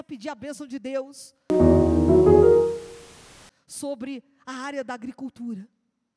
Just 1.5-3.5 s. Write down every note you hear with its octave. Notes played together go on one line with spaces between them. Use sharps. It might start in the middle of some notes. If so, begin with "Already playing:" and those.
Already playing: F#3 D#4
E2
E2
D#3
F#3 E4
E2 G#4
A#4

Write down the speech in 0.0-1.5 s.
a pedir a bênção de Deus